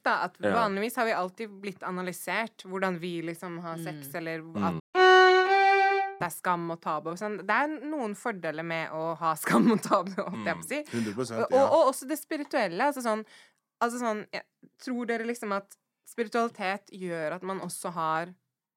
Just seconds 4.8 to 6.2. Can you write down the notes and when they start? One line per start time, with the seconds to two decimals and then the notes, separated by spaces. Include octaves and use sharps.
4.96 F#4
5.48 G4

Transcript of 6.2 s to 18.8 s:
det er skam og tabu. og Sånn. Det er noen fordeler med å ha skam og tabu, holdt jeg på å si. 100 Og, og også det spirituelle. Altså sånn, altså sånn Tror dere liksom at spiritualitet gjør at man også har